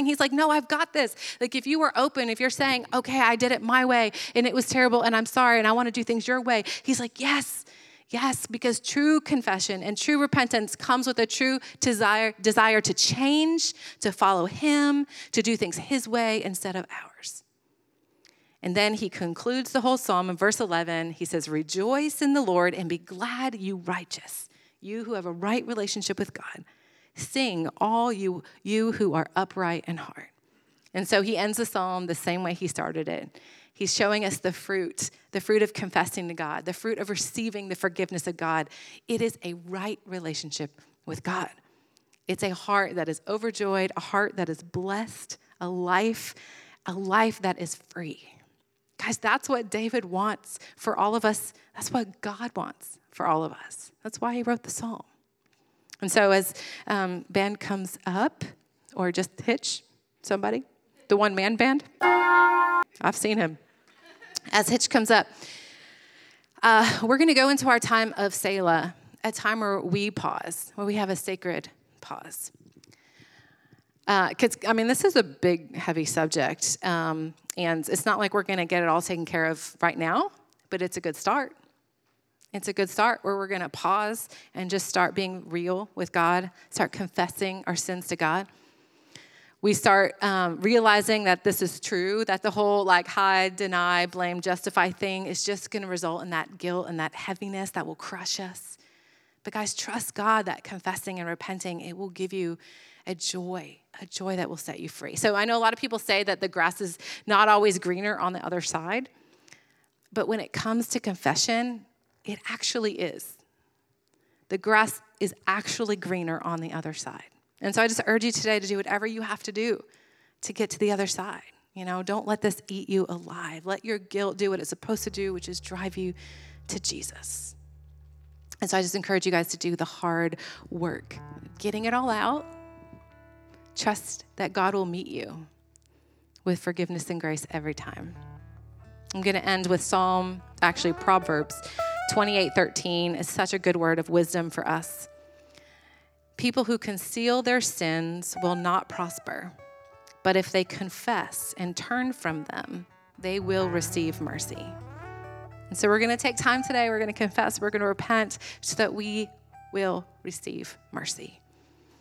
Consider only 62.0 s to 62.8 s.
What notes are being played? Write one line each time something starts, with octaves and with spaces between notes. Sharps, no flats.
D#4 F4 G#5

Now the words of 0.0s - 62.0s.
He's like, no, I've got this. Like if you were open, if you're saying, okay, I did it my way and it was terrible and I'm sorry and I want to do things your way, He's like, yes. Yes, because true confession and true repentance comes with a true desire, desire to change, to follow Him, to do things His way instead of ours. And then he concludes the whole psalm in verse 11. He says, Rejoice in the Lord and be glad, you righteous you who have a right relationship with God. Sing, all you, you who are upright in heart. And so he ends the psalm the same way he started it. He's showing us the fruit, the fruit of confessing to God, the fruit of receiving the forgiveness of God. It is a right relationship with God. It's a heart that is overjoyed, a heart that is blessed, a life, a life that is free. Guys, that's what David wants for all of us. That's what God wants for all of us. That's why he wrote the psalm. And so, as um, band comes up, or just Hitch, somebody, the one man band,